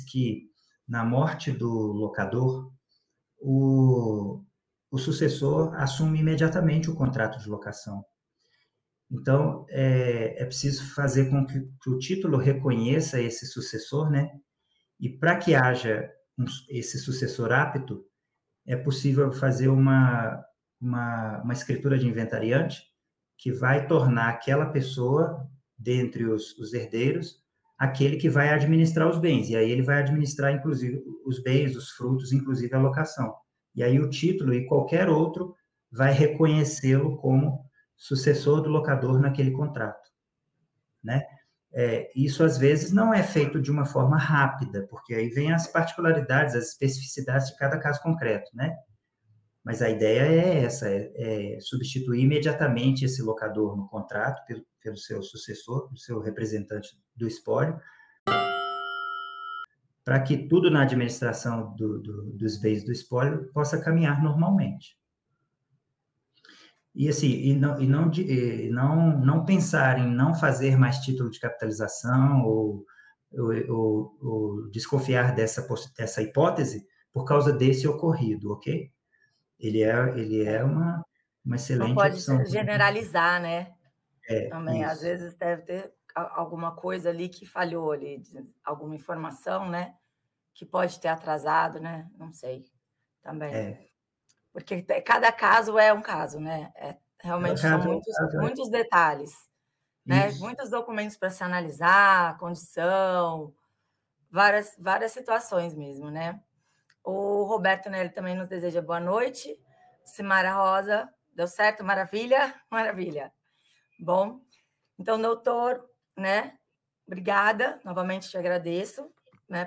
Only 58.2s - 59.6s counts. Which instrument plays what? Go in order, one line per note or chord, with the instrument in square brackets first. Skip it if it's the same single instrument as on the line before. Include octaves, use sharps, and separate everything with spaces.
[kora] G4 F5 [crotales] E6 F6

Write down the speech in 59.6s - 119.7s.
para que tudo na administração do, do, dos bens do espólio possa caminhar normalmente. E assim, e não, e não, e não, não pensar em não fazer mais título de capitalização ou, ou, ou, desconfiar dessa, dessa hipótese por causa desse ocorrido, ok? Ele é, ele é uma, uma excelente não pode opção. generalizar, né? É, Também, isso. às vezes deve ter alguma coisa ali que falhou ali, alguma informação, né? Que pode ter atrasado, né? Não sei. Também. É. Porque cada caso é um caso, né? É, realmente Cada são caso é um muitos, é. muitos detalhes. Né? Isso. Muitos documentos para se analisar, condição, várias, várias situações mesmo, né? O Roberto Nelly também nos deseja boa noite. Simara Rosa, deu certo? Maravilha? Maravilha. Bom, então, doutor, né? Obrigada, novamente te agradeço, né?